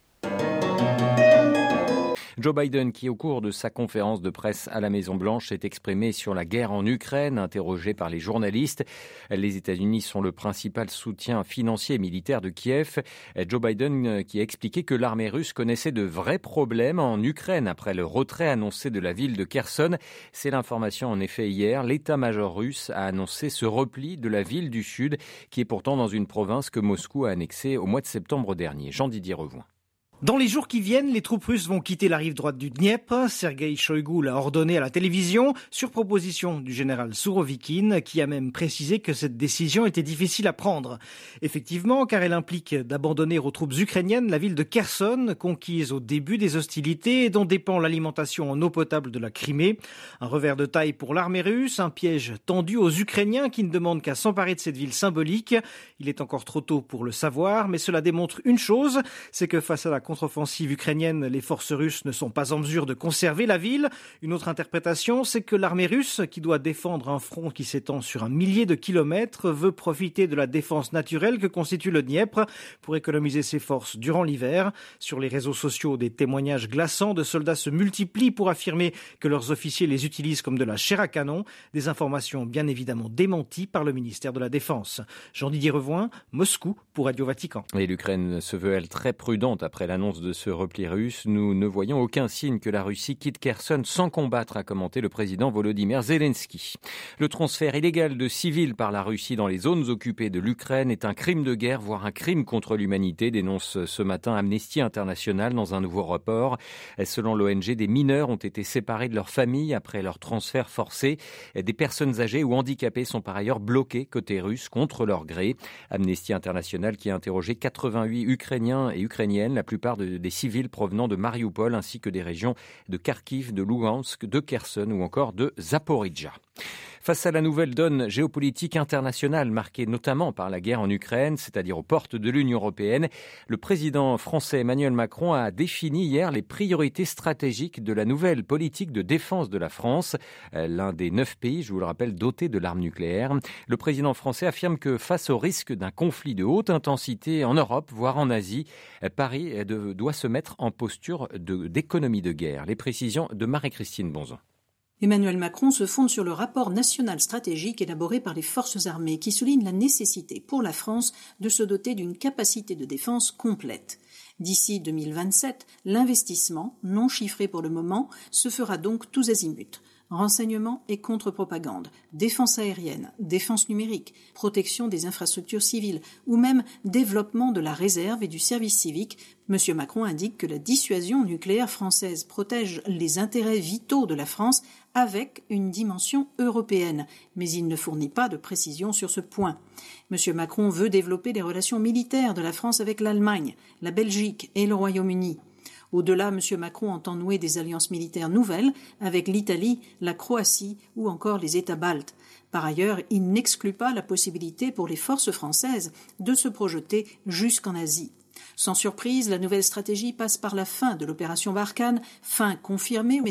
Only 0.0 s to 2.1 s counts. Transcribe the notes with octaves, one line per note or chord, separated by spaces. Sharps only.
G2
D#3
F#3
B2
B2
D#5
D4
G#5
F2
B4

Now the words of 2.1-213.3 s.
Joe Biden qui, au cours de sa conférence de presse à la Maison-Blanche, s'est exprimé sur la guerre en Ukraine, interrogé par les journalistes. Les États-Unis sont le principal soutien financier et militaire de Kiev. Joe Biden euh, qui a expliqué que l'armée russe connaissait de vrais problèmes en Ukraine après le retrait annoncé de la ville de Kherson. C'est l'information en effet hier. L'état-major russe a annoncé ce repli de la ville du Sud, qui est pourtant dans une province que Moscou a annexée au mois de septembre dernier. Jean-Didier Revoin. Dans les jours qui viennent, les troupes russes vont quitter la rive droite du Dniepr. Sergei Shoigu l'a ordonné à la télévision sur proposition du général Sourovikine qui a même précisé que cette décision était difficile à prendre. Effectivement, car elle implique d'abandonner aux troupes ukrainiennes la ville de Kherson, conquise au début des hostilités et dont dépend l'alimentation en eau potable de la Crimée. Un revers de taille pour l'armée russe, un piège tendu aux Ukrainiens qui ne demandent qu'à s'emparer de cette ville symbolique. Il est encore trop tôt pour le savoir, mais cela démontre une chose, c'est que face à la contre-offensive ukrainienne, les forces russes ne sont pas en mesure de conserver la ville. Une autre interprétation, c'est que l'armée russe, qui doit défendre un front qui s'étend sur un millier de kilomètres, veut profiter de la défense naturelle que constitue le Dniepr pour économiser ses forces durant l'hiver. Sur les réseaux sociaux, des témoignages glaçants de soldats se multiplient pour affirmer que leurs officiers les utilisent comme de la chair à canon. Des informations bien évidemment démenties par le ministère de la Défense. Jean-Didier Revoin, Moscou pour Radio Vatican. Et l'Ukraine se veut, elle, très prudente après la annonce de ce repli russe, nous ne voyons aucun signe que la Russie quitte Kherson sans combattre, a commenté le président Volodymyr Zelensky. Le transfert illégal de civils par la Russie dans les zones occupées de l'Ukraine est un crime de guerre, voire un crime contre l'humanité, dénonce ce matin Amnesty International dans un nouveau rapport. Selon l'ONG, des mineurs ont été séparés de leur famille après leur transfert forcé. Des personnes âgées ou handicapées sont par ailleurs bloquées côté russe contre leur gré. Amnesty International qui a interrogé 88 Ukrainiens et Ukrainiennes, la plupart départ des civils provenant de Mariupol ainsi que des régions de Kharkiv, de Lugansk, de Kherson ou encore de Zaporizhia. Face à la nouvelle donne géopolitique internationale marquée notamment par la guerre en Ukraine, c'est-à-dire aux portes de l'Union européenne, le président français Emmanuel Macron a défini hier les priorités stratégiques de la nouvelle politique de défense de la France, euh, l'un des neuf pays, je vous le rappelle, dotés de l'arme nucléaire. Le président français affirme que face au risque d'un conflit de haute intensité en Europe, voire en Asie, euh, Paris euh, doit se mettre en posture d'économie de guerre. Les précisions de Marie-Christine Bonzon. Emmanuel Macron se fonde sur le rapport national stratégique élaboré par les forces armées qui souligne la nécessité pour la France de se doter d'une capacité de défense complète. D'ici 2027, l'investissement, non chiffré pour le moment, se fera donc tous azimuts renseignement et contre-propagande, défense aérienne, défense numérique, protection des infrastructures civiles ou même développement de la réserve et du service civique, M. Macron indique que la dissuasion nucléaire française protège les intérêts vitaux de la France avec une dimension européenne, mais il ne fournit pas de précision sur ce point. M. Macron veut développer les relations militaires de la France avec l'Allemagne, la Belgique et le Royaume-Uni. Au-delà, M. Macron entend nouer des alliances militaires nouvelles avec l'Italie, la Croatie ou encore les États baltes. Par ailleurs, il n'exclut pas la possibilité pour les forces françaises de se projeter jusqu'en Asie. Sans surprise, la nouvelle stratégie passe par la fin de l'opération Barkhane, fin confirmée mais